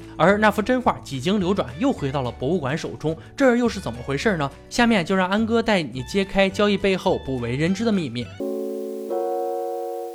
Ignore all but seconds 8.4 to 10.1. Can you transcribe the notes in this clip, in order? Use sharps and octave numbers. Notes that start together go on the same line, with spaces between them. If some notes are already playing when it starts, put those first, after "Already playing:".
Already playing: A3 C#4 F#4 A4 C#5
F4 A#4 C#5 F#5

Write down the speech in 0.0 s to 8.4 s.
而那幅真画几经流转又回到了博物馆手中。这又是怎么回事呢？下面就让安哥带你揭开交易背后不为人知的秘密。